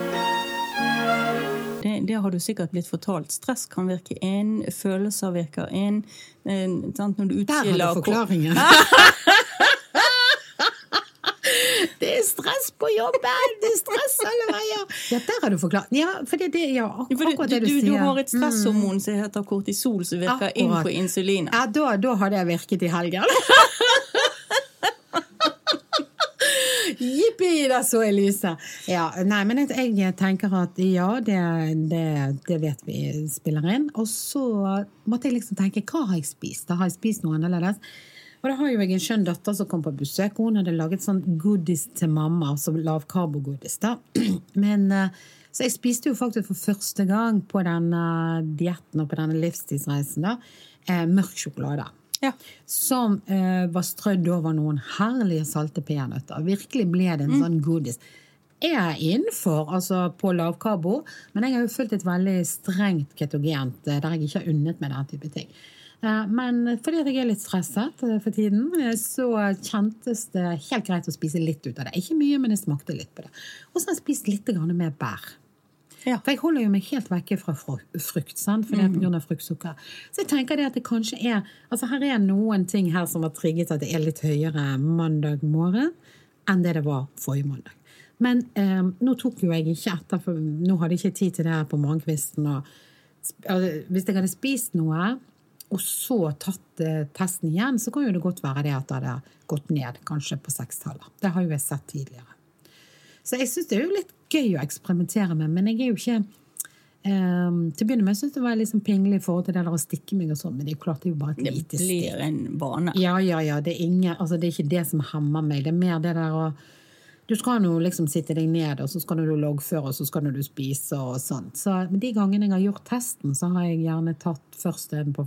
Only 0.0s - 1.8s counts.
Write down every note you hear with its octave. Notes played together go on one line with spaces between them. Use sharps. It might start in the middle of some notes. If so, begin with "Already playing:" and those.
Already playing: F3 A#3 C#4
A#5
D#3 A#3 C#4 G#5
F5
G#4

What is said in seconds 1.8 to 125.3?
Det, det, har du sikkert blitt fortalt. Stress kan virke inn, følelser virker inn. Eh, sant? Når du utskiller Der har du forklaringen! det er stress på jobben! Det er stress alle veier! Ja, der har du forklart. Ja, for det, det, ja, akkurat det du, du, sier. Du har et stresshormon mm. som heter kortisol, som virker akkurat. inn på insulinet. Ja, da, da har det virket i helgen. Jippi, da så jeg lyset! Ja, nei, men jeg tenker at ja, det, det, det, vet vi spiller inn. Og så måtte jeg liksom tenke hva har jeg spist? Da har jeg spist noe annerledes. Og da har jo jeg en skjønn datter som kom på besøk. Hun hadde laget sånn goodies til mamma, altså lavkarbogodis. da. Men, eh, så jeg spiste jo faktisk for første gang på denne dietten og på denne livstidsreisen da, eh, mørk sjokolade ja. som eh, var strødd over noen herlige salte peanøtter. Virkelig ble det en mm. sånn godis. Jeg er innenfor, altså på lavkarbo, men jeg har jo fulgt et veldig strengt ketogent eh, der jeg ikke har unnet meg den type ting. Eh, men fordi jeg er litt stresset eh, for tiden, så kjentes det helt greit å spise litt ut av det. Ikke mye, men jeg smakte litt på det. Og så har jeg spist litt mer bær. Ja. For jeg holder jo meg helt vekke fra frukt, sant? for det er mm. pga. fruktsukker. Så jeg tenker det at det kanskje er altså Her er noen ting her som har trigget at det er litt høyere mandag morgen enn det det var forrige mandag. Men eh, nå tok jo jeg ikke etter, for nå hadde jeg ikke tid til det her på morgenkvisten. Og, altså, hvis jeg hadde spist noe, og så tatt eh, testen igjen, så kan jo det godt være det at det hadde gått ned, kanskje på sekstallet. Det har jo jeg sett tidligere. Så jeg syns det er jo litt gøy å eksperimentere med, men jeg er jo ikke um, Til å begynne med syntes det var sånn pinlig i forhold til det der å stikke meg og sånn, men det er jo klart det er jo bare et lite stikk. Det blir en vane. Ja, ja, ja. Det er, ingen, altså, det er ikke det som hemmer meg. Det er mer det der å du skal nå liksom sitte deg ned, og så skal du loggføre, og så skal du spise og sånt. Så de gangene jeg har gjort testen, så har jeg gjerne tatt først en på